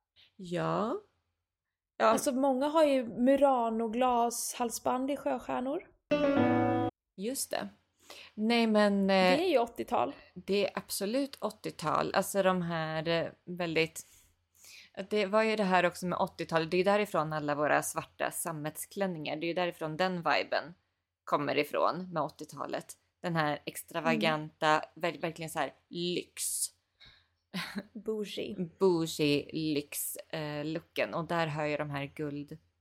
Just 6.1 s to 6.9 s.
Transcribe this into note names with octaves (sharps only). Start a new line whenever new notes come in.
D4
C#4
A2 B3